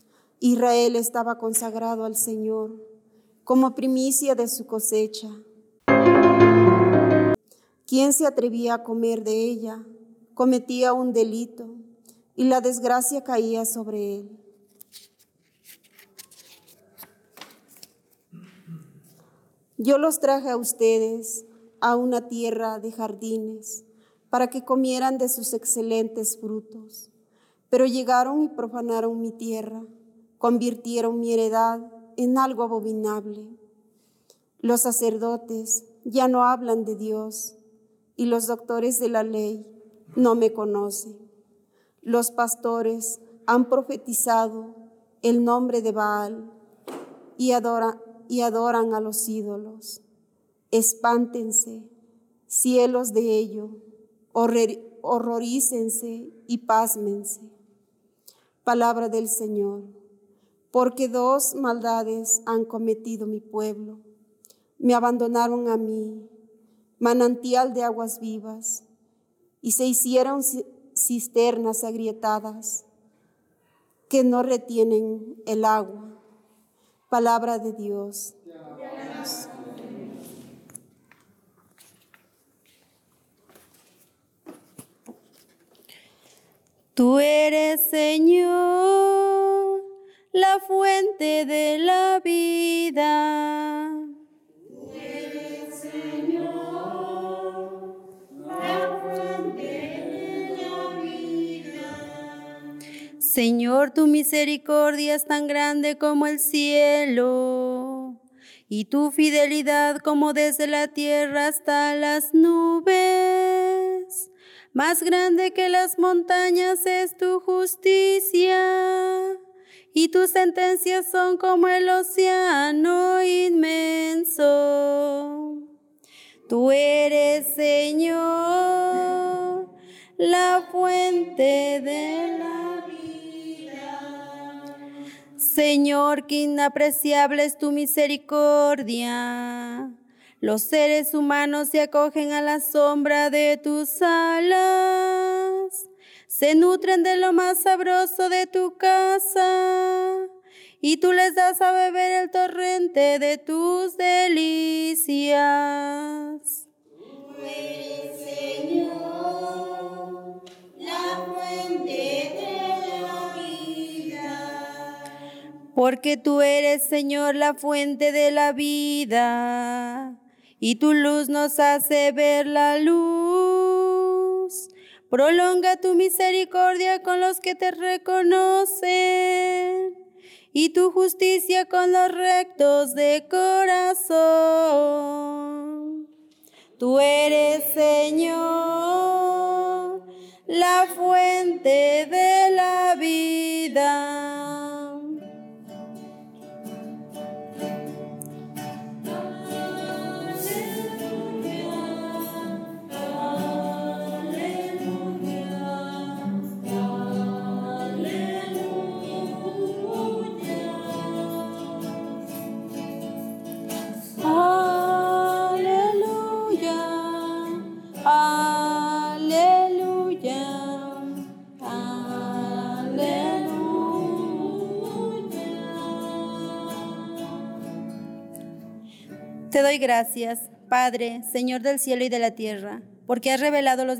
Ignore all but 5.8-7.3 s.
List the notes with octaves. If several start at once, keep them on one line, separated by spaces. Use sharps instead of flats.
A1 C5
F4
A1
F4
A2 F4
F#3 F4
A1 D#4
D#4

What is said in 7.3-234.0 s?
Quien se atrevía a comer de ella cometía un delito y la desgracia caía sobre él. Yo los traje a ustedes a una tierra de jardines para que comieran de sus excelentes frutos, pero llegaron y profanaron mi tierra, convirtieron mi heredad en algo abominable los sacerdotes ya no hablan de Dios y los doctores de la ley no me conocen. Los pastores han profetizado el nombre de Baal y, adoran a los ídolos. Espántense, cielos de ello, horrorícense y pásmense. Palabra del Señor, porque dos maldades han cometido mi pueblo me abandonaron a mí, manantial de aguas vivas, y se hicieron cisternas agrietadas que no retienen el agua. Palabra de Dios. Tú eres Señor, la fuente de la vida. Señor, tu misericordia es tan grande como el cielo y tu fidelidad como desde la tierra hasta las nubes. Más grande que las montañas es tu justicia, y tus sentencias son como el océano inmenso. Tú eres, Señor, la fuente de la vida. Señor, que inapreciable es tu misericordia los seres humanos se acogen a la sombra de tus alas, se nutren de lo más sabroso de tu casa, y tú les das a beber el torrente de tus delicias. Tú eres, Señor, la fuente de la vida. Porque tú eres, Señor, la fuente de la vida y tu luz nos hace ver la luz. Prolonga tu misericordia con los que te reconocen y tu justicia con los rectos de corazón. Tú eres, Señor, la fuente de la vida. Te doy gracias, Padre, Señor del cielo y de la tierra, porque has revelado los